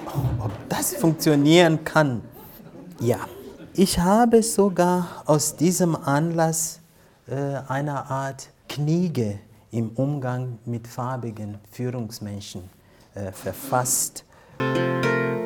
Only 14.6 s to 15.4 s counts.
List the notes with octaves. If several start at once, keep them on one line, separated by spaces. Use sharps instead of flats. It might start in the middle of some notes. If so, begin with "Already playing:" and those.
Already playing: C3 A3 F4 A4
F3
A3 A#4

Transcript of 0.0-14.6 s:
ob das funktionieren kann, ja. Ich habe sogar aus diesem Anlass äh, eine Art Kniege im Umgang mit farbigen Führungsmenschen äh, verfasst,